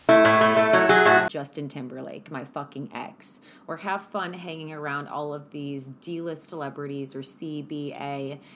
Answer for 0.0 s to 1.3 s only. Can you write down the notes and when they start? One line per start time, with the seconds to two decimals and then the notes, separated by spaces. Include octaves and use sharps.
0.09 A3 E4
0.25 A2
0.41 A3
0.56 A3
0.73 F#3 E4
0.89 F#3 G#4
1.05 A2 F#4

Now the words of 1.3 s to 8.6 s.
Justin Timberlake, my fucking ex, or have fun hanging around all of these D list celebrities or CBA